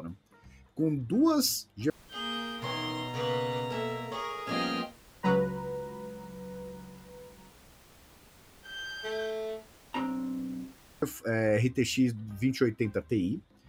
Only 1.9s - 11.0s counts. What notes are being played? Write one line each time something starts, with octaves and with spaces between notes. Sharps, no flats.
A#3 G#4 A#4 G6
B2 D#3 E3 C#4 A#5 C6
C#3 A#3 B4
A#3 A4 E5
G#4 A#4 C#5
F3 G3 A#3 B3 C#4 D#5 G5 F6
C#2 F#3 B4 A#5
G6
A3
B1 F#2 C4 D4 A#5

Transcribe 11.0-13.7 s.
é, RTX 2080 Ti,